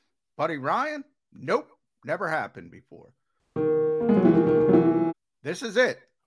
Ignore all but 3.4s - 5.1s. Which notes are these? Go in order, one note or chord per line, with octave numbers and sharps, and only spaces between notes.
D#3
A#3
G#3
F#3
E3
D#3
D#3
D#3
F#3
E3